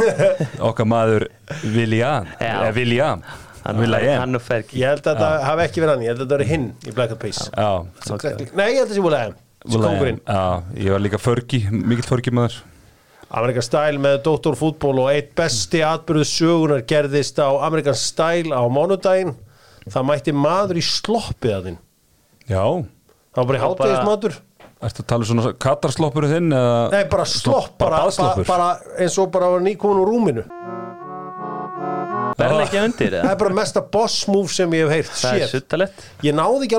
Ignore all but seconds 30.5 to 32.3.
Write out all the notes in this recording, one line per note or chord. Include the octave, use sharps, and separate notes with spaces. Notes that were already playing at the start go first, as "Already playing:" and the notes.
Already playing: F4
A#2 F#3
D3 F#3 F#4
D3 F3 G#3
D3 F#3 F4
B2 G#3 F#4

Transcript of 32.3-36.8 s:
Verðin ekki undir það eða? er bara mesta boss move sem ég hef heyrt Það er suttalett ég náði ekki